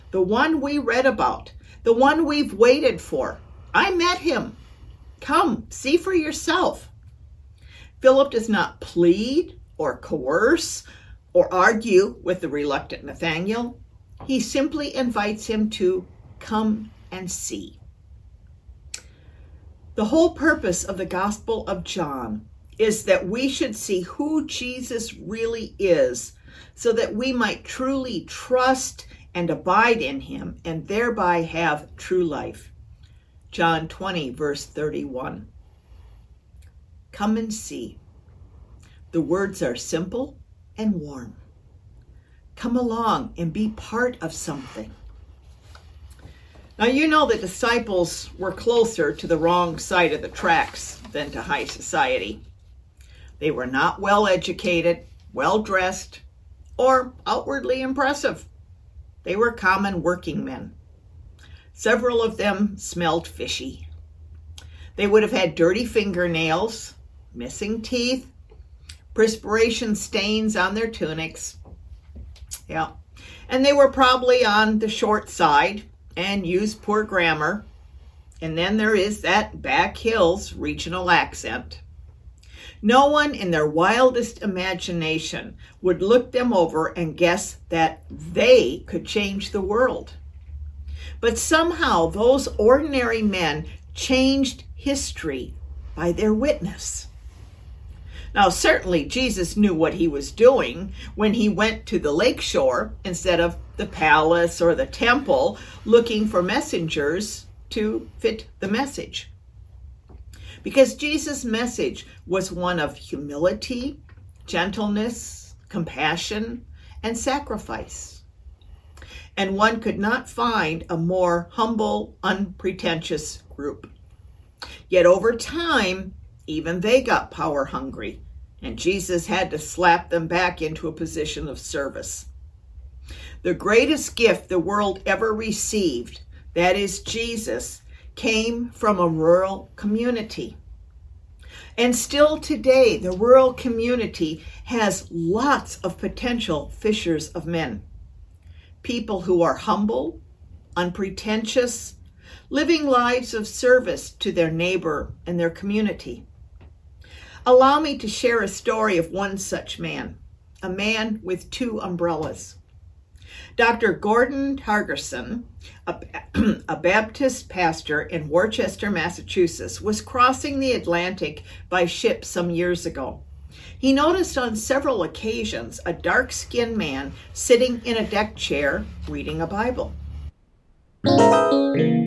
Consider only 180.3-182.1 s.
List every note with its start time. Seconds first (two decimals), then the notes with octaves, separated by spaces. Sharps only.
181.04 G#2 B2 C#4 D#4 F4
181.18 G#3 A#4 C5 E5 A#5
181.31 G#4 B4 E5 D#6 E6 G6
181.51 C#4
181.74 C#3 E3 A#3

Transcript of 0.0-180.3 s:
The one we read about, the one we've waited for, I met him. Come, see for yourself. Philip does not plead or coerce or argue with the reluctant Nathanael. He simply invites him to come and see. The whole purpose of the Gospel of John is that we should see who Jesus really is so that we might truly trust and abide in him and thereby have true life. John 20, verse 31. Come and see. The words are simple and warm. Come along and be part of something. Now, you know the disciples were closer to the wrong side of the tracks than to high society. They were not well educated, well dressed, or outwardly impressive. They were common working men. Several of them smelled fishy. They would have had dirty fingernails, missing teeth, perspiration stains on their tunics. Yeah. And they were probably on the short side and used poor grammar. And then there is that back hills regional accent. No one in their wildest imagination would look them over and guess that they could change the world. But somehow those ordinary men changed history by their witness. Now, certainly Jesus knew what he was doing when he went to the lakeshore instead of the palace or the temple looking for messengers to fit the message because Jesus' message was one of humility, gentleness, compassion, and sacrifice. And one could not find a more humble, unpretentious group. Yet over time, even they got power hungry, and Jesus had to slap them back into a position of service. The greatest gift the world ever received, that is Jesus, came from a rural community. And still today, the rural community has lots of potential fishers of men. People who are humble, unpretentious, living lives of service to their neighbor and their community. Allow me to share a story of one such man, a man with two umbrellas. Dr. Gordon Torgersen, a, a, Baptist pastor in Worcester, Massachusetts, was crossing the Atlantic by ship some years ago. He noticed on several occasions a dark skinned man sitting in a deck chair reading a Bible.